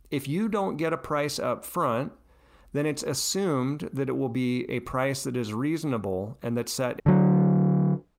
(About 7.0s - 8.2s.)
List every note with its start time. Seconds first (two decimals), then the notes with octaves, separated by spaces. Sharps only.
7.06 D3 F#3